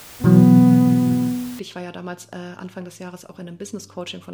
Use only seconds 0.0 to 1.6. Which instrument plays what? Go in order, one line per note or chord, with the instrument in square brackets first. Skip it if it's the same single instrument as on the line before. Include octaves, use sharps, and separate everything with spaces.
[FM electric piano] B2 E3 F#3 [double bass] B3